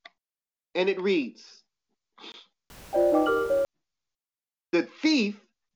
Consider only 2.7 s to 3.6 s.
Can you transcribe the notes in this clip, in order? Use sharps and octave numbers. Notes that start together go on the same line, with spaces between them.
F4 C5 D5 D#5 G5
D#4 B4 D#5 G5 D6
G4 A#4 D6 F6 F#7
C#5